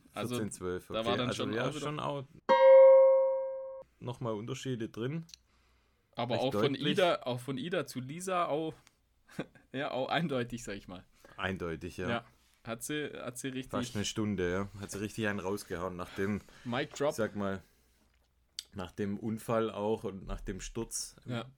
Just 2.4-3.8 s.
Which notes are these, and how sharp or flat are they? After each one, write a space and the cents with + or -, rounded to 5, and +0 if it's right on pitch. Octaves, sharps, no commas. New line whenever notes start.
C5 +30 A#5 +30 C#6 -35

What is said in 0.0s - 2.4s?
Also, 14, 12. da war dann also schon ja, auch schon auch